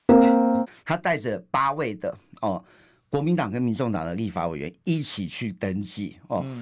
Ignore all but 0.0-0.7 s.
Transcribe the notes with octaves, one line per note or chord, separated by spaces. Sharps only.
A#3 C4